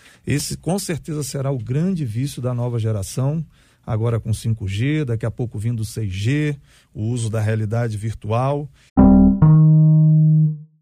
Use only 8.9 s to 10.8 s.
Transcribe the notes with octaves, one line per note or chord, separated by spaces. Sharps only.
D#1 G#2 G3 C4
D#3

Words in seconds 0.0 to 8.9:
Esse com certeza será o grande vício da nova geração agora com 5G, daqui a pouco vindo 6G, o uso da realidade virtual.